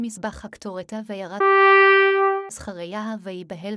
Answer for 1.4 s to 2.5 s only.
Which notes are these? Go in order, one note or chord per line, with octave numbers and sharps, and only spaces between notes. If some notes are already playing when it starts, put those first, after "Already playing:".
Already playing: G4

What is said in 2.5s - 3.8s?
זכריה ויבהל